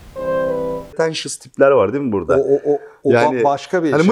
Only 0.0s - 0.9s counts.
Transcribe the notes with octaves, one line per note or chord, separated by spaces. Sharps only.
E3 G3 C4 C5
B4